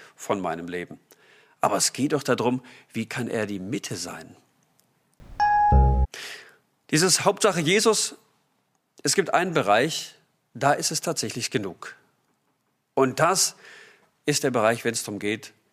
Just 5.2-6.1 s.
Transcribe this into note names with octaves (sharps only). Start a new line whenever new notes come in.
G#5
C2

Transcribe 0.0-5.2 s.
von meinem Leben. Aber es geht doch darum, wie kann er die Mitte sein?